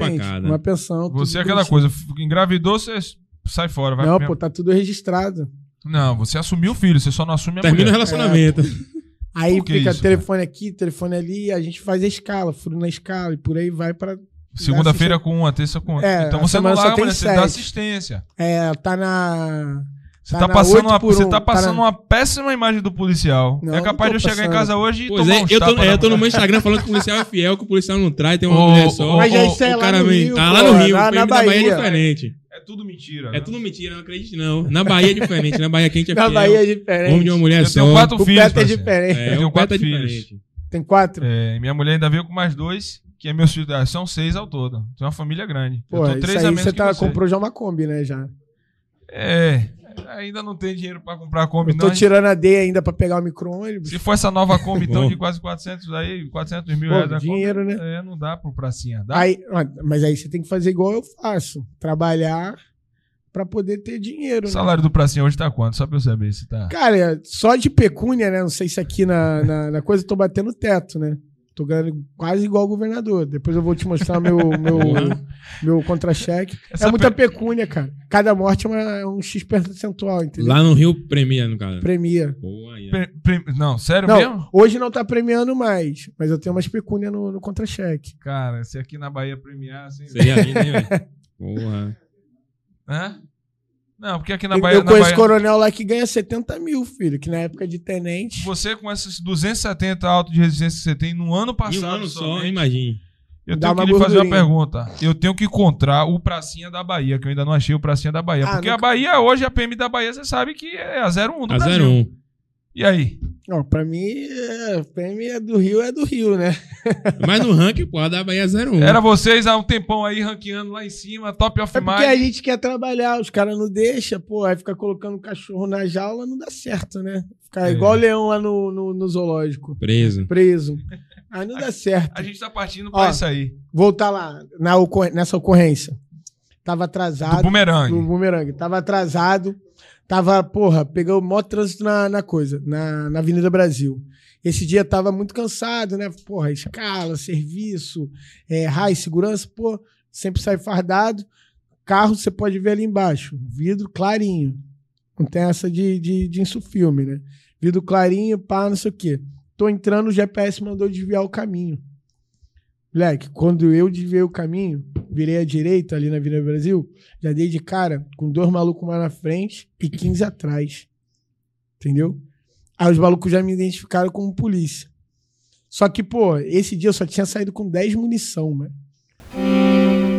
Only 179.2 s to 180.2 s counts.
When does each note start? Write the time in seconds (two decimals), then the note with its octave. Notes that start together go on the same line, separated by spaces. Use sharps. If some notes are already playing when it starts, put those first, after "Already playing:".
179.35 G3 C4 F#4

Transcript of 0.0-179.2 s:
é, um cada. Uma pensão. Você é aquela coisa, engravidou, você sai fora. Vai Não, pô, tá tudo registrado. Não, você assumiu o filho, você só não assume a Termina o mulher. relacionamento. Aí Por que fica isso, telefone aqui, telefone ali, a gente faz a escala, furo na escala, e por aí vai pra. Segunda-feira com uma, terça com outra. É, então você não larga, mulher, você dá assistência. É, tá na. Você tá, na passando, 8 uma, você um, tá passando na- uma péssima imagem do policial. Não, é capaz de eu chegar em passando. casa hoje e Pois tomar é, um eu tô, é, na eu tô no meu Instagram falando que o policial é fiel, que o policial não traz, tem uma Ô, mulher só. Mas já isso é o lá cara no vem- Rio, tá pô, lá no Rio, na, o na da Bahia é Bahia. diferente. É tudo mentira. É né? tudo mentira, não acredite não. Na Bahia é diferente, na Bahia quem é Na fiel. Bahia é diferente. Homem de uma mulher Eu só. tenho quatro O filhos. É diferente. É, Eu tenho o Beto é quatro filhos. diferente. Tem quatro? É, minha mulher ainda veio com mais dois, que é meus filhos. ah, São seis ao todo. Tem uma família grande. Pô, eu tô isso três aí a menos você que tá, você. comprou já uma Kombi, né? Já. É, ainda não tem dinheiro pra comprar a Kombi, Eu tô não. tirando a D ainda pra pegar o micro-ônibus. Se for essa nova Kombi, então, de quase 400 aí, 400 mil Pô, reais da dinheiro, Kombi, né? É, não dá pro pracinha. Dá? Aí, mas aí você tem que fazer igual eu faço. Trabalhar pra poder ter dinheiro, o né? salário do pracinha hoje tá quanto? Só pra eu saber se tá. Cara, só de pecúnia, né? Não sei se aqui na, na, na coisa eu tô batendo teto, né? Tô ganhando quase igual o governador. Depois eu vou te mostrar meu, meu, meu contra-cheque. É muita pe- pecúnia, cara. Cada morte é, uma- é um X percentual, entendeu? Lá no Rio premia, no caso. Premia. Ó. Pre- pre- Não, sério Não, mesmo? hoje não tá premiando mais, mas eu tenho umas pecúnia no, no contra-cheque. Cara, se aqui na Bahia premiar, assim. Seria lindo, hein, velho? Porra. Hã? Não, porque aqui na Eu- Bahia. eu conheço Bahia coronel lá que ganha 70 mil, filho, que na época de tenente. você com esses 270 autos de resistência que você tem no ano passado. um ano só, imagine. Eu Dá tenho que lhe fazer uma pergunta. Eu tenho que encontrar o pracinha da Bahia, que eu ainda não achei o pracinha da Bahia. Ah, porque a nunca- Bahia, hoje, a PM da Bahia, você sabe que é a 01 do A Brasil. 01. E aí? Não, pra mim, é, PM é do Rio, é do Rio, né? Mas no ranking, pô, a da Bahia é 01. Era vocês há um tempão aí ranqueando lá em cima, top of É porque a mind. gente quer trabalhar, os caras não deixam, pô, aí fica colocando cachorro na jaula, não dá certo, né? Ficar É. igual o leão lá no, no, no zoológico, Preso. preso. Aí não dá certo. A gente tá partindo pra Ó, isso aí. Voltar lá, na ocor- nessa ocorrência. Tava Do atrasado. bumerangue. no bumerangue. Tava atrasado. Tava, porra, pegou o maior trânsito na, na coisa, na, na Avenida Brasil. Esse dia tava muito cansado, né? Porra, escala, serviço, é, raio, segurança, pô, sempre sai fardado. Carro você pode ver ali embaixo, vidro clarinho. Não tem essa de, de, de insufilme, né? Vidro clarinho, pá, não sei o quê. Tô entrando, o GPS mandou desviar o caminho. Moleque, quando eu desviei o caminho, virei à direita ali na Avenida Brasil, já dei de cara com dois malucos mais na frente e 15 atrás. Entendeu? Aí os malucos já me identificaram como polícia. Só que, pô, esse dia eu só tinha saído com 10 munição, mano.